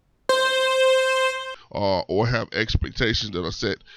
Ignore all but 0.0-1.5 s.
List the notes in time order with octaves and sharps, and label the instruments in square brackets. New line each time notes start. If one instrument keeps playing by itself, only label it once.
[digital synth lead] C5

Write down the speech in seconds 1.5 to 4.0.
uh, or have expectations that are set